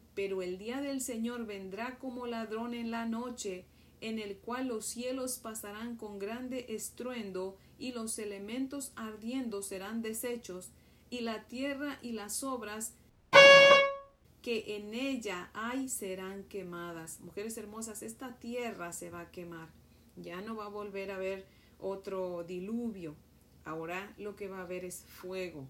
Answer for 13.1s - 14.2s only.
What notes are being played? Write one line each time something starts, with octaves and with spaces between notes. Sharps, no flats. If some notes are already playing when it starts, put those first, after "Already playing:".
C#5